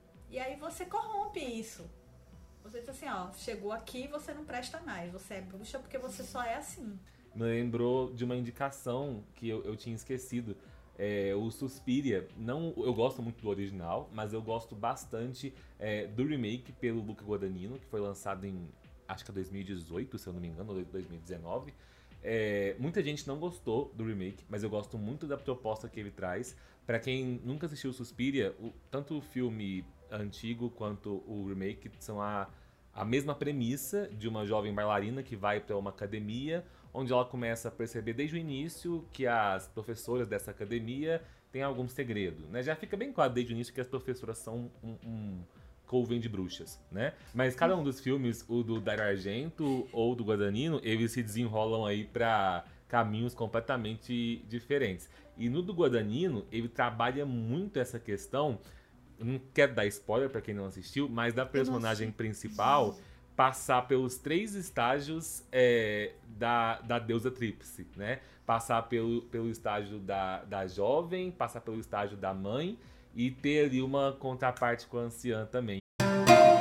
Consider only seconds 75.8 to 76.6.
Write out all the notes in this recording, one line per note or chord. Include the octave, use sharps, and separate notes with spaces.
G3
D#4 F4